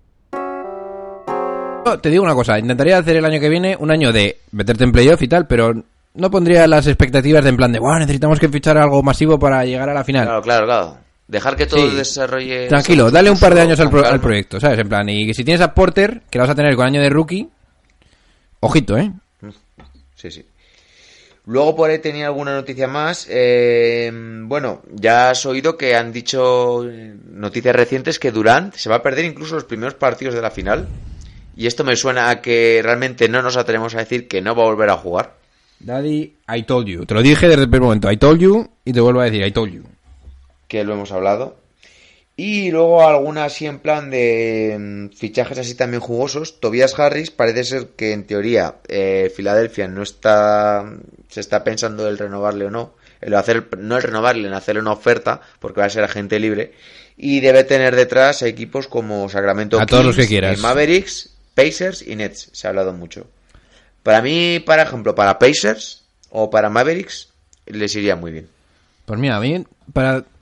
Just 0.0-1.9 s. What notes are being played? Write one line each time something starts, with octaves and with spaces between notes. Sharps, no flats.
C#4 F#4 E5
G3
F#3 C4 G#4 C#5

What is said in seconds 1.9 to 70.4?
Yo te digo una cosa, intentaría hacer el año que viene un año de meterte en playoff y tal, pero no pondría las expectativas de en plan de, wow, necesitamos que fichar algo masivo para llegar a la final. Claro, claro, claro. Dejar que todo Sí. desarrolle. Tranquilo, dale un par de años al, pro- al proyecto, ¿sabes? En plan, y si tienes a Porter, que lo vas a tener con año de rookie, ojito, ¿eh? Sí, sí. Luego por ahí tenía alguna noticia más. Eh, bueno, ya has oído que han dicho eh, noticias recientes que Durant se va a perder incluso los primeros partidos de la final. Y esto me suena a que realmente no nos atrevemos a decir que no va a volver a jugar. Daddy, I told you. Te lo dije desde el primer momento, I told you, y te vuelvo a decir, I told you. que lo hemos hablado. Y luego alguna así en plan de mm, fichajes así también jugosos. Tobias Harris parece ser que en teoría eh, Filadelfia no está se está pensando el renovarle o no. El hacer, no el renovarle, en hacerle una oferta, porque va a ser agente libre. Y debe tener detrás a equipos como Sacramento A todos los que quieras. eh, Mavericks, Pacers y Nets. Se ha hablado mucho. Para mí, por ejemplo, para Pacers o para Mavericks, les iría muy bien. Pues mira, a mí, para,